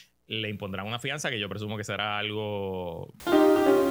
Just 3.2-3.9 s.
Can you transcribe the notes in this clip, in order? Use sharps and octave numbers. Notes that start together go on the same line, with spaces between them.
F4
D#4 G4
G4
C#4 F4